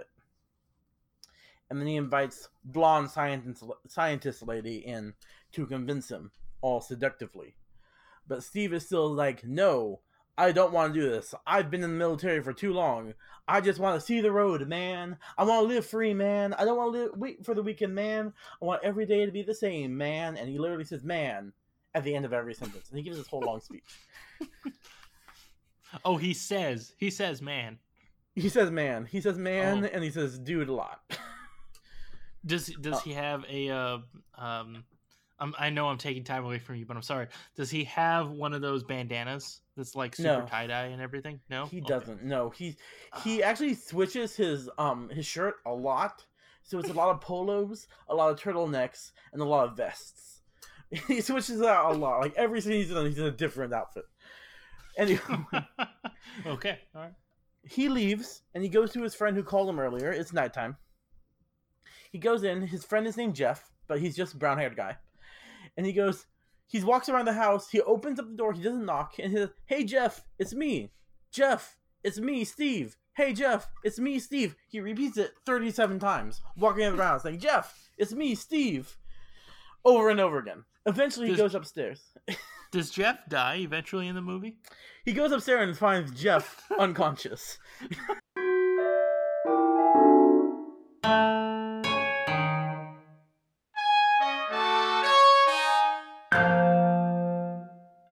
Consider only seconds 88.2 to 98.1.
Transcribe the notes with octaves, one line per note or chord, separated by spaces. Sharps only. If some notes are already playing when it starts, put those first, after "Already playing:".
F#4 C6 G6 G#6 B6 D7
D5 E5 G6
E4 F4 A#4 G5 D6
E5 G#5
C4 D4 D#4 F4 F#4 A4
A3
C#5 G#5
D#3
G#5
C#4 D#5
A3 F#4 A4 A5 D6
C#5
D#4 G#5
F3 A#3 F5 G6